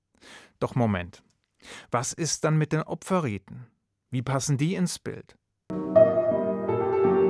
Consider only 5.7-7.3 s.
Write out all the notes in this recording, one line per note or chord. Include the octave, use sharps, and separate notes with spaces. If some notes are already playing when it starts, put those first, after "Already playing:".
Already playing: C3 D#3 F#3
A#2 D#5
G3
A#2 A4
G4
A4
F#3 G4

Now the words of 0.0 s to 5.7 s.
Doch Moment. Was ist dann mit den Opferriten? Wie passen die ins Bild?